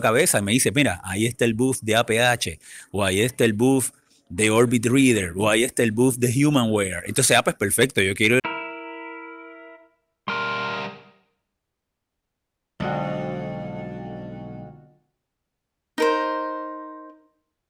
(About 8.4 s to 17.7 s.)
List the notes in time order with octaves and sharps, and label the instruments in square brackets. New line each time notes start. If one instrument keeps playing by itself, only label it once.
[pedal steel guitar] E4 A#4
[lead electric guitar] G3 A#4 [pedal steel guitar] C6 F6
[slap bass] B1 G#3 [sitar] F2 [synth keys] D3 F#4
[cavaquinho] D#4 A#4 C5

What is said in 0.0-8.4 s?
cabeza y me dice, mira, ahí está el buff de APH o ahí está el buff de Orbit Reader o ahí está el buff de Humanware. Entonces, ah, pues perfecto, yo quiero